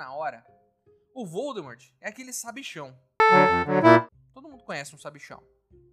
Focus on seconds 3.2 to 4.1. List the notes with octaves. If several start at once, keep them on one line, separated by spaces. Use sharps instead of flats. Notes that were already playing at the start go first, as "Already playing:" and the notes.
Already playing: A4
D3 F#3
F2
D3 F#3
A#2 E4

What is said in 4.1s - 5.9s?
Todo mundo conhece um sabichão